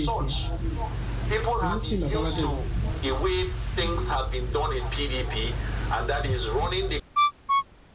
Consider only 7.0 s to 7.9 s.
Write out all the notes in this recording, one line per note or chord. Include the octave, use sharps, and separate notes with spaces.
D6
C#6